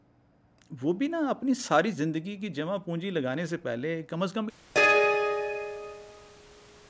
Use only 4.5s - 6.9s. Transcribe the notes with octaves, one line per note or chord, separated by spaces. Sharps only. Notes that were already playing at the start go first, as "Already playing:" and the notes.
G#4 D5 D#5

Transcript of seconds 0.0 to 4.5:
وہ بھی نا اپنی ساری زندگی کی جمع پونجی لگانے سے پہلے کم از کم